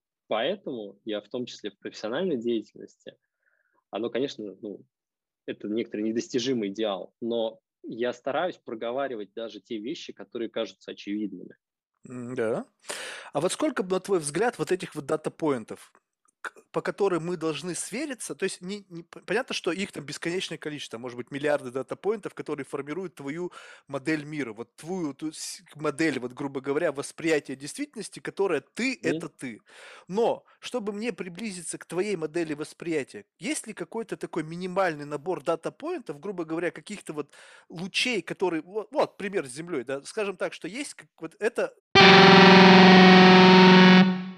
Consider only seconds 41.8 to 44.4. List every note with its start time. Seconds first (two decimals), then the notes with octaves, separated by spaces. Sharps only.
41.96 F#3 G4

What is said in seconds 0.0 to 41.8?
поэтому я в том числе в профессиональной деятельности, оно, конечно, ну, это некоторый недостижимый идеал, но я стараюсь проговаривать даже те вещи, которые кажутся очевидными. Да. А вот сколько, на твой взгляд, вот этих вот дата-поинтов? По которым мы должны свериться, то есть не, не, понятно, что их там бесконечное количество, может быть, миллиарды дата-поинтов, которые формируют твою модель мира, вот твою ту, модель, вот грубо говоря, восприятия действительности, которая ты mm. это ты. Но, чтобы мне приблизиться к твоей модели восприятия, есть ли какой-то такой минимальный набор дата-поинтов, грубо говоря, каких-то вот лучей, которые, вот, вот пример с Землей, да, скажем так, что есть как, вот это,